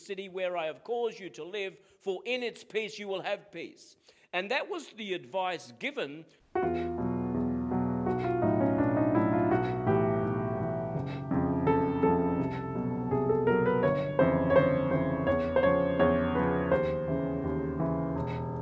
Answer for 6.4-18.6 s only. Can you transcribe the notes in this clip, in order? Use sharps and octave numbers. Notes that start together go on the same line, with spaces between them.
F#4
E2 F4
B2 F#3
E2
B2 F#3
B1 F#4
F4
A2 F#3 D#4
C#4
B1 D4
D#4
A2 F#3 E4
F4
B1 F#4
A2 E3 G4
B1
A2 E3
F#1
F2 C#3 F3
F#1 A4
F2 C#3 F3 A4
C2
B2 F#3
C2 G#4
A4
B2 F#3 A#4
B4
G1 C#5
F2 C#3 E3 C5
C#5
G1 C5
F2 C#3 E3 C5
E2 C#5
C5
C#3 F3 C#5
E2 C#5
C#3 F3 B4
D#2 C5
C#3 E3
D#2
C#3 E3
E1